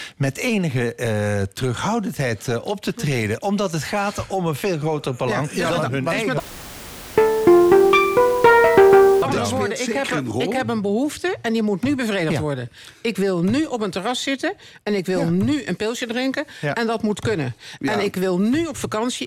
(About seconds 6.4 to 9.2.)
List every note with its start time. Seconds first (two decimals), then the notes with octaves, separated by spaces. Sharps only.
7.18 A4
7.47 F4
7.72 G4
7.93 D6
8.17 B4
8.44 A#4
8.64 E5
8.78 G4
8.93 G4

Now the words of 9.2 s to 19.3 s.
andere belang. woorden, ik heb, een, ik heb een behoefte en die moet nu bevredigd Ja. worden. Ik wil nu op een terras zitten en ik wil nu een pilsje drinken. Ja. En dat moet kunnen. Ja. En ik wil nu op vakantie.